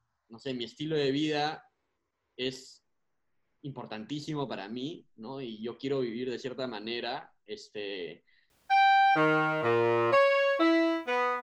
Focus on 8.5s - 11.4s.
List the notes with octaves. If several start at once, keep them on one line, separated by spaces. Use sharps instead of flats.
G5
D#3
A#2
C#5
E4
B3